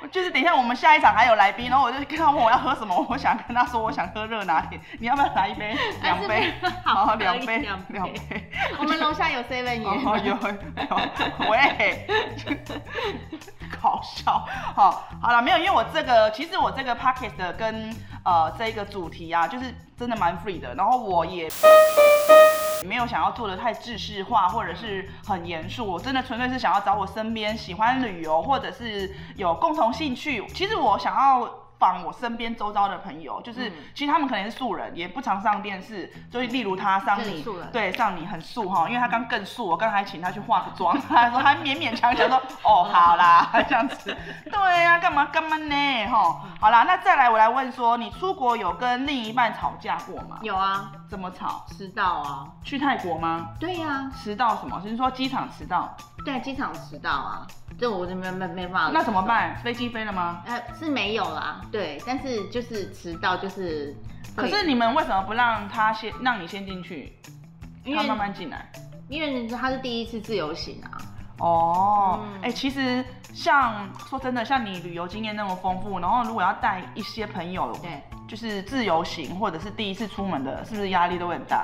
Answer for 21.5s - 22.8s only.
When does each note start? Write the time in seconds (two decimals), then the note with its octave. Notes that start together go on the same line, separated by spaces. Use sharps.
21.64 D#5
21.97 D5
22.29 D#5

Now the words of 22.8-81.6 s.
没有想要做的太制式化，或者是很严肃。我真的纯粹是想要找我身边喜欢旅游，或者是有共同兴趣。其实我想要。访我身边周遭的朋友，就是其实他们可能是素人，也不常上电视。就例如他上你，对上你很素哈，因为他刚更素，我刚还请他去化个妆， 他说还勉勉强强说 哦好啦 这样子。对呀，干嘛干嘛呢哈？好啦，那再来我来问说，你出国有跟另一半吵架过吗？有啊，怎么吵？迟到啊？去泰国吗？对呀，迟到什么？就是说机场迟到？对，机场迟到啊。这我就没没没办法。那怎么办？飞机飞了吗？呃，是没有啦。对，但是就是迟到就是。可是你们为什么不让他先让你先进去？因他慢慢进来。因为他是第一次自由行啊。哦。哎，其实像说真的，像你旅游经验那么丰富，然后如果要带一些朋友。对。就是自由行或者是第一次出门的，是不是压力都会很大？